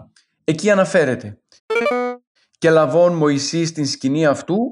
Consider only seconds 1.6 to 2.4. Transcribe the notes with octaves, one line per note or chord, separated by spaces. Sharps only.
A4
A#4
A#3
D5
B3